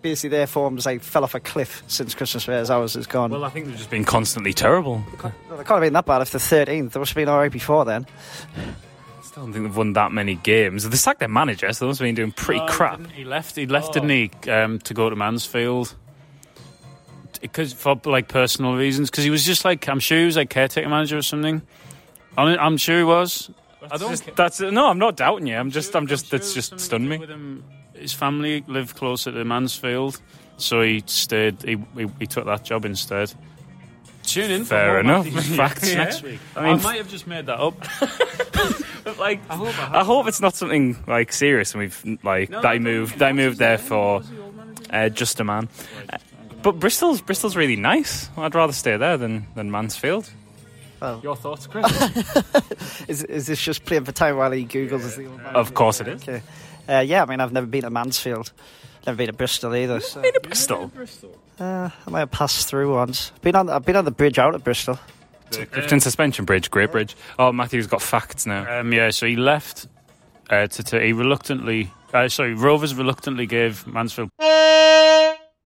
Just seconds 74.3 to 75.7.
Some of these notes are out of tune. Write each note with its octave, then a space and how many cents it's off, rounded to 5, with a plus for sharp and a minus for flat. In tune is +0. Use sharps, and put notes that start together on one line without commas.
D#4 +20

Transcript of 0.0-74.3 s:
basically their forms like fell off a cliff since Christmas, whereas ours has gone. Well, I think they've just been constantly terrible. Well, they can't have been that bad if they're 13th. They must have been alright before then. I don't think they've won that many games. They sacked their manager, so they must have been doing pretty No, crap. He left. He left, didn't he, um, to go to Mansfield? Because for like personal reasons. Because he was just like, I'm sure he was like caretaker manager or something. I'm, I'm sure he was. I don't. Just- that's no, I'm not doubting you. I'm just, I'm just, sure that's there was just stunned me. him. His family lived closer to Mansfield, so he stayed. He, he, he took that job instead. Tune in. Fair more enough. Facts, yeah. next week. I I, might have just made that up. But like, I hope, I hope it's not something like serious, and we've like No, that I no, moved, no, that I moved there for was he old manager? uh, just a man. Uh, But Bristol's Bristol's really nice. I'd rather stay there than than Mansfield. Well- Your thoughts, Chris? Is, is this just playing for time while he Googles the old of course it is. Okay. Uh, yeah, I mean, I've never been to Mansfield. Never been to Bristol either. So. Been to Bristol. Uh, I might have passed through once. Been on, I've been on the bridge out at Bristol. The Clifton Suspension Bridge, great bridge. Oh, Matthew's got facts now. Um, yeah, so he left. Uh, to, to he reluctantly, uh, sorry, Rovers reluctantly gave Mansfield